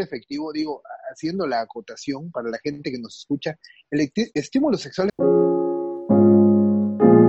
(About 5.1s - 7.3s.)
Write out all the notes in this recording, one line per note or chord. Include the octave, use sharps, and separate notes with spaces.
F3 C#4 G#4
G#2 G#3 C#4 F4 G#4
A#2 F3 G#3 F4 G#4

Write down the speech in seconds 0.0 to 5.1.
efectivo, digo, haciendo la acotación para la gente que nos escucha, el estímulo sexual